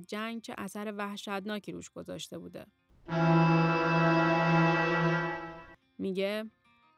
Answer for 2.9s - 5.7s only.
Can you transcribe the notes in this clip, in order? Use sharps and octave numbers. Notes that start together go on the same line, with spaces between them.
E3 F3 C#4 E4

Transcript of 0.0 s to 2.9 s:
جنگ چه اثر وحشتناکی روش گذاشته بوده.